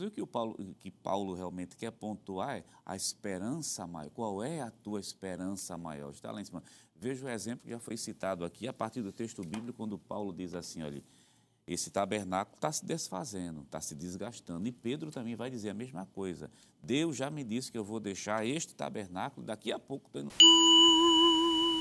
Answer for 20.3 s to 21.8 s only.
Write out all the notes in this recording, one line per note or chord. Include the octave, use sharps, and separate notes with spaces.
E4 F#7